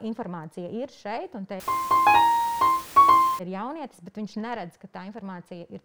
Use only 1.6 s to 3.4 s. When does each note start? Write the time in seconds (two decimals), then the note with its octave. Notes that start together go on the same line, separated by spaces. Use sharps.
1.68 C6
1.91 C6
2.07 G#5
2.14 A#5
2.61 C6
2.96 C#6
3.08 C6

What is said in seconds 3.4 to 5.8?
ir jaunietis, bet viņš neredz, ka tā informācija ir